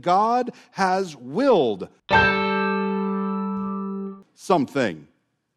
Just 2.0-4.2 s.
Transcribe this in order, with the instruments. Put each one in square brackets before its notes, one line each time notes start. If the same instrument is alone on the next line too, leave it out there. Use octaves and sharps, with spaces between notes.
[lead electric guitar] G3 A4 [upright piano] D5 A5 G6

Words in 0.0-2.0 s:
God has willed